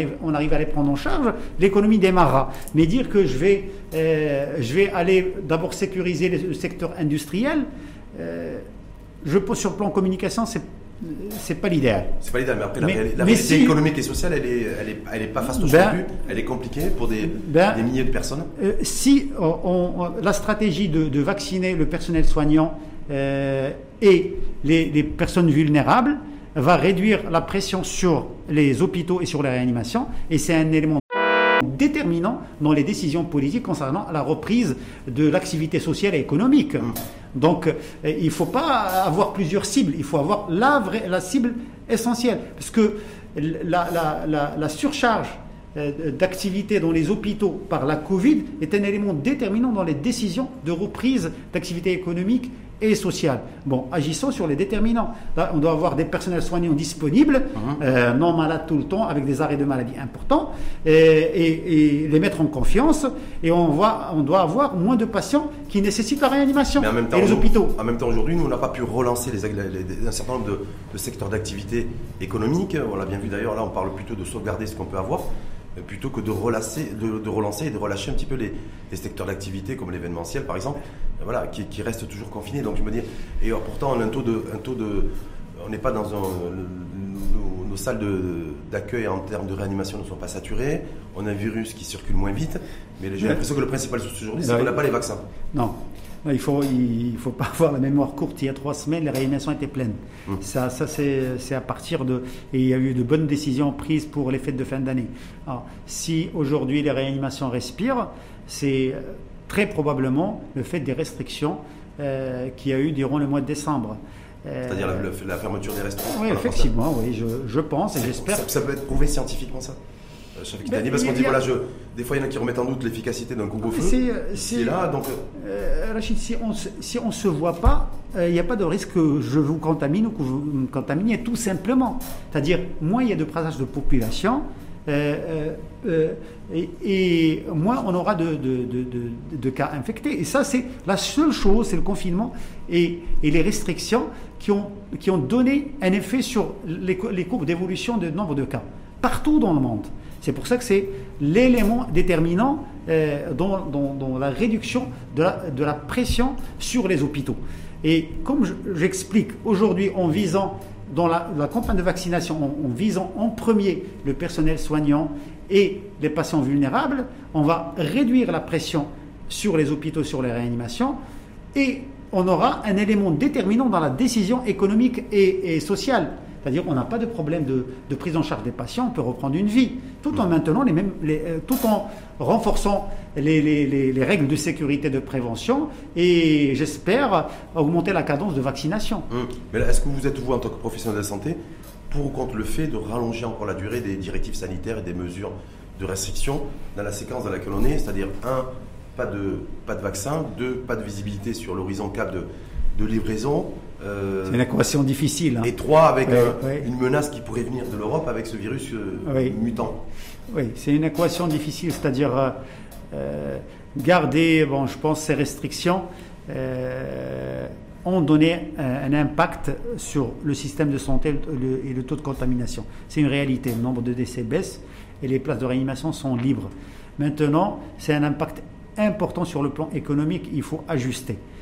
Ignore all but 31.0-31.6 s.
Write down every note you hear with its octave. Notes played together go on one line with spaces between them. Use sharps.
G3 A#3 E4 B4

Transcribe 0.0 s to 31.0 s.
on arrive, à les prendre en charge, l'économie démarrera. Mais dire que je vais, euh, aller d'abord sécuriser le secteur industriel. Euh, je pose sur le plan communication, c'est c'est pas l'idéal. C'est pas l'idéal, mais après, la, réalité économique et sociale, elle est, elle est, elle est pas faste ben, elle est compliquée pour des, ben, des milliers de personnes. Euh, si on, la stratégie de, de, vacciner le personnel soignant euh, et les, les, personnes vulnérables va réduire la pression sur les hôpitaux et sur la réanimation, et c'est un élément